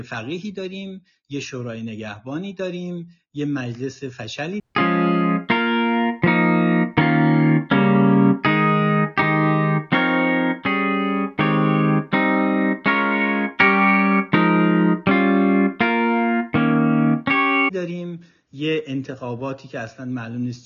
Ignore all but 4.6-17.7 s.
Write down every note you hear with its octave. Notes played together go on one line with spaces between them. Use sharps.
F3 G#3 C#4 F4 G#4
A#3 F4 A#4
F3 A#3 D#4
D#3 A#3 C#4 F4
C#3 G3 A#3 C#4
D#3 G#3 D#4 G#4
D#3 G#3 D#4 G4
F3 C4 D#4 A#4 C#5
G3 C#4 G#4
D#3 G#3 C4 G4 C#5
G3 C4 D#4
G#3 C#4 F4 A#4 C#5
G3 C#4 G4 A#4 C#5
F3 G#3 D#4 A#4
G3 C#4 F4
A#3 F4 A#4
D#3 A#3 C#4
C#4 G4 C#5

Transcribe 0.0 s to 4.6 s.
فقیهی داریم یه شورای نگهبانی داریم یه مجلس فشلی